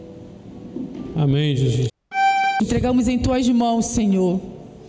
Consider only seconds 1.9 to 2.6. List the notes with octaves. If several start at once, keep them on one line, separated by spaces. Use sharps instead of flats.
G5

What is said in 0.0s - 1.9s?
Amém, Jesus.